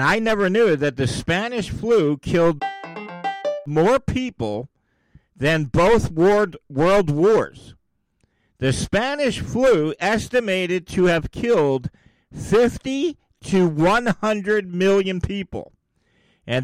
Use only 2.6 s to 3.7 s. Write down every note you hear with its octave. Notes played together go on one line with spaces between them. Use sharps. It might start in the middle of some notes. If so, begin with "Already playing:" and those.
G4
E3
G#3
F3
G4
D5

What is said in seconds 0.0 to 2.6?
I never knew that the Spanish flu killed